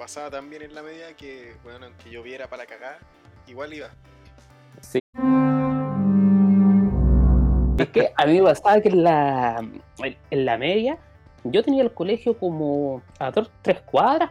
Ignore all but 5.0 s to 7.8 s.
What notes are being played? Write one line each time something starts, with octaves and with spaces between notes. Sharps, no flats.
D3 C4
G#2 G3
F#1 B1